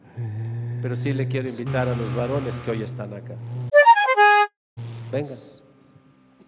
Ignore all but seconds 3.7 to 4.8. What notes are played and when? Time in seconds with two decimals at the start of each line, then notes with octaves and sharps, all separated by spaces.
3.73 D5
3.84 A#5
3.95 G#5
4.05 C5
4.16 G#4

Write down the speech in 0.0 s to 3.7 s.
Pero sí le quiero invitar a los varones que hoy están acá.